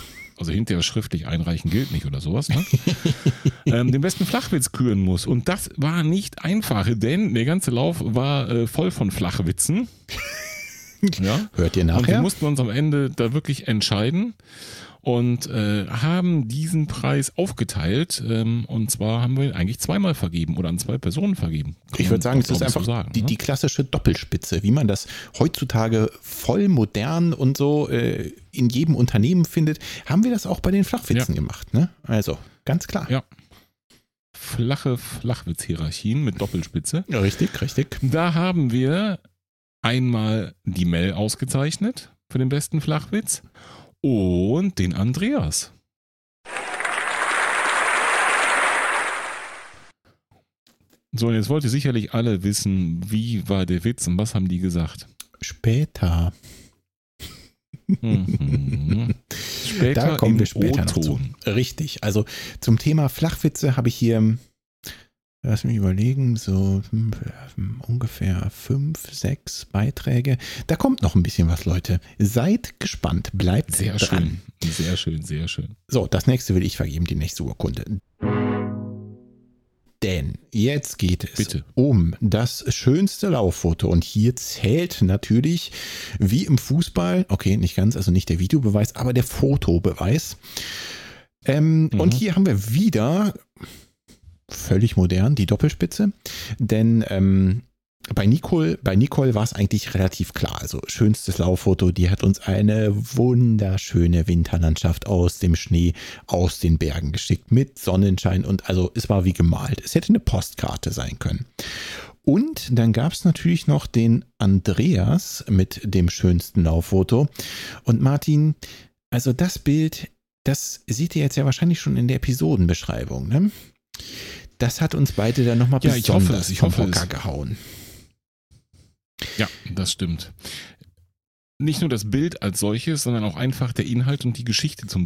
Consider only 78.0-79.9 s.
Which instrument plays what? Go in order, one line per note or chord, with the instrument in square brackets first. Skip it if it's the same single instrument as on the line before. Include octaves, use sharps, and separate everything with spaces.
[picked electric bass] G#2 [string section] B2 G#3 B3